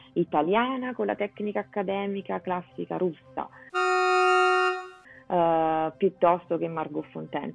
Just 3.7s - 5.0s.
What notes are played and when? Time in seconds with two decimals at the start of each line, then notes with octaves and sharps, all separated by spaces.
3.74 F#4 D#6 F6